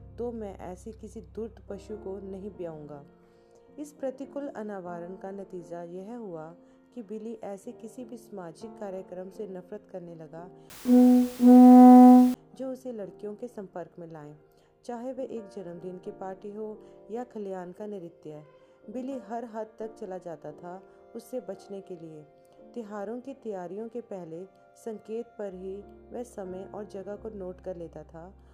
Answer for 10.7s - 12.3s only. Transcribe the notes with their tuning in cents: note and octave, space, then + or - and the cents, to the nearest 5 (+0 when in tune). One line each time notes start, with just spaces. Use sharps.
B3 +15
B3 +20